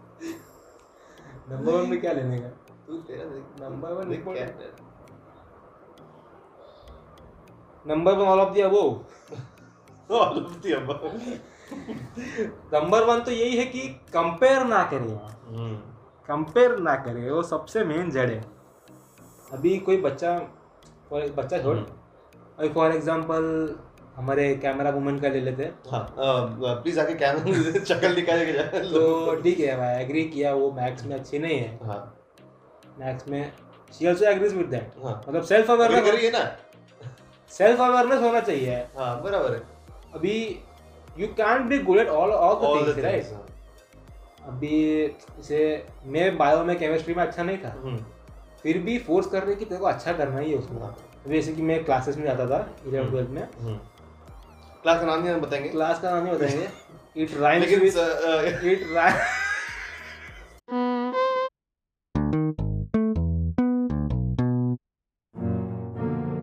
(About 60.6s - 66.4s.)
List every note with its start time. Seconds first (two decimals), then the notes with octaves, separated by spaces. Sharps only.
60.71 B3
61.15 C5
62.15 D2
62.33 D#3
62.59 G#1
62.94 A3
63.16 E2
63.58 B3
63.90 D2
64.10 B1
64.39 B2
65.36 F#2 A#2
65.95 B2 D3 F3 A#3